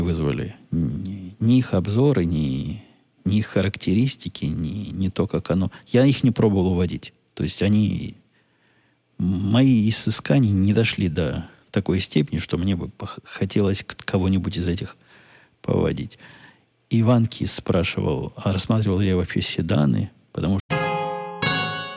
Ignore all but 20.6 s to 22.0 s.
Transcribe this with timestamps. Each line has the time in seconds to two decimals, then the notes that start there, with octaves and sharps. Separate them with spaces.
20.70 F3 G#4
21.42 C#5 F#5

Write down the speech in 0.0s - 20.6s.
вызвали ни, ни их обзоры, ни, ни их характеристики, ни, ни то, как оно. Я их не пробовал уводить. То есть они, мои изыскания не дошли до такой степени, что мне бы хотелось кого-нибудь из этих поводить. Иван Кис спрашивал, а рассматривал ли я вообще седаны, потому